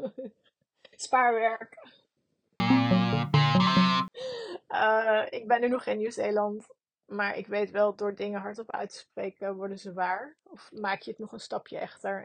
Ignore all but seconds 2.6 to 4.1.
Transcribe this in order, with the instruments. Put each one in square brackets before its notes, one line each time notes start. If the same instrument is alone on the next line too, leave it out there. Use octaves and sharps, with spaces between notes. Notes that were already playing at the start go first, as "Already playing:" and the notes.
Already playing: [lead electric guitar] A#2 [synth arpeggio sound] F#3
[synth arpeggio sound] C4
F#3
D3
[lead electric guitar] A#2 [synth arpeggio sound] D3
[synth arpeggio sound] F#3
[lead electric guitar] A#2
C3
[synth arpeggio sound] F#3